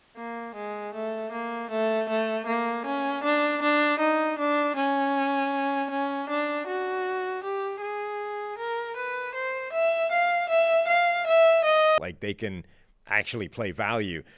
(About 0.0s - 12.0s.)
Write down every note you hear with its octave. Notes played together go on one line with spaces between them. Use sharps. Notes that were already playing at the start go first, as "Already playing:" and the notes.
A#3
G#3
A3
A#3
A3
A3
A#3
C#4
D4
D4
D#4
D4
C#4
C#4
D4
F#4
G4
G#4
A#4
B4
C5
E5
F5
E5
F5
E5
D#5